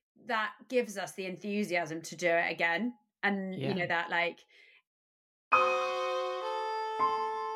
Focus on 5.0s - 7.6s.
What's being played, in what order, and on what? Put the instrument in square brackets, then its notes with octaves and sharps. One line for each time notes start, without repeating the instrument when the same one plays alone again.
[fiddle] F#4 C5 [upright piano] D#6 D#7
[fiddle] A4
[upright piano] C6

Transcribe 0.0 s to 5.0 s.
that gives us the enthusiasm to do it again. And Yeah. you know that like